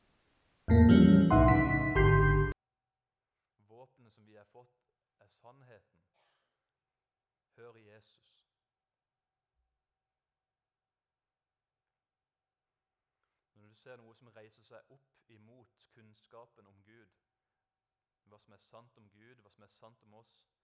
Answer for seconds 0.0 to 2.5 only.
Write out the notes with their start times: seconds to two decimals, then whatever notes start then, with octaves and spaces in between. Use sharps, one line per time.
0.68 E2 A2 A#3
0.89 E3 F3 G3 C#4
1.30 B1 A2 D#4 E5 F#5 C6
1.48 C#3 D#4 B6
1.95 G#1 D3 G4 C6 G6 C7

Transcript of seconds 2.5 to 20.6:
Våpenet som vi har fått, er sannheten. Hør Jesus. Når du ser noe som reiser seg opp imot kunnskapen om Gud, hva som er sant om Gud, hva som er sant om oss